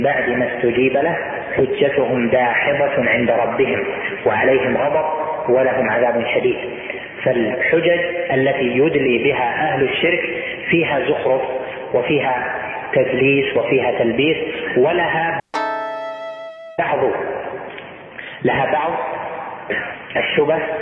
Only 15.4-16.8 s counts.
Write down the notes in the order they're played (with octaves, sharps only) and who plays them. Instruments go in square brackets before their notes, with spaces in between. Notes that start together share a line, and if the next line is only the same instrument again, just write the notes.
[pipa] C#3 D#4 A4 [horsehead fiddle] E5